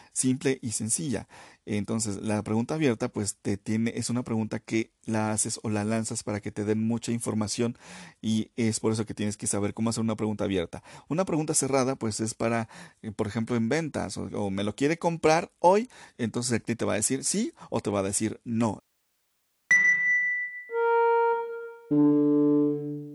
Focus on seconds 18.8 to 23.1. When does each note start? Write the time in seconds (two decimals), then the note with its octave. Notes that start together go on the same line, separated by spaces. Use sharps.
19.71 B6
20.70 A#4
21.91 D3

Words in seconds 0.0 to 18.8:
simple y sencilla. Entonces, la pregunta abierta, pues te tiene, es una pregunta que la haces o la lanzas para que te den mucha información y es por eso que tienes que saber cómo hacer una pregunta abierta. Una pregunta cerrada, pues es para, eh, por ejemplo, en ventas o, me lo quiere comprar hoy, entonces el cliente va a decir sí o te va a decir no.